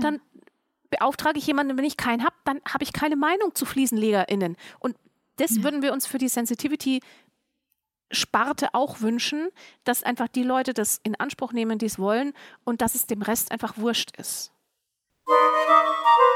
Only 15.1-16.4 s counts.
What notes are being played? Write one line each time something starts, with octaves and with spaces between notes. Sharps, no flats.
D#4 B4 D5 C6
D#5
D#4 E5 D6
C#6
A#5 D6
B4 C5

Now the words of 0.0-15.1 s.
dann beauftrage ich jemanden, wenn ich keinen habe, dann habe ich keine Meinung zu FliesenlegerInnen. Und das ja. würden wir uns für die Sensitivity Sparte auch wünschen, dass einfach die Leute das in Anspruch nehmen, die es wollen und dass es dem Rest einfach wurscht ist.